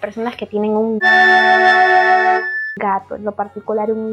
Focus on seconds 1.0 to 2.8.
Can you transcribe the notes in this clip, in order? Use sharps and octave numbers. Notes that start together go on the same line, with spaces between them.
A3 F#4 A6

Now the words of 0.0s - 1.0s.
personas que tienen un